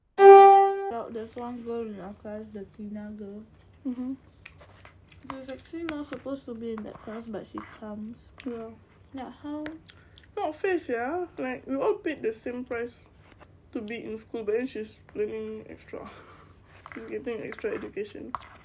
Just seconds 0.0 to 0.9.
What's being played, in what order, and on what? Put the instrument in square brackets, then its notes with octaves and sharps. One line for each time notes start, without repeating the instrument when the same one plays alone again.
[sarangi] G4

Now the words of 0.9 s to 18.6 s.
out there's one girl in our class, the Tina girl. Mm-hmm. She's actually not supposed to be in that class, but she comes. Yeah. Yeah, how? Not fair, yeah. Like we all paid the same price to be in school, but then she's learning extra. she's getting extra education.